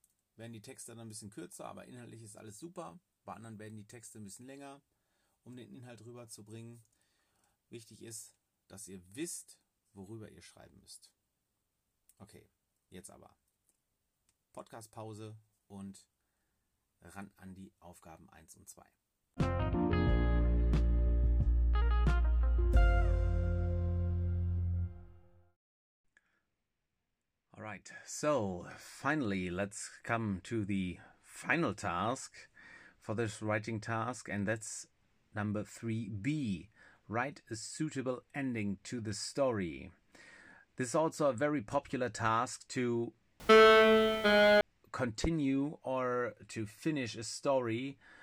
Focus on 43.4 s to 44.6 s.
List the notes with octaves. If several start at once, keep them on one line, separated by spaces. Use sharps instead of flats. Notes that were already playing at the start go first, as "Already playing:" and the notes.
A3
G#3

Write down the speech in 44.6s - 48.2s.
continue or to finish a story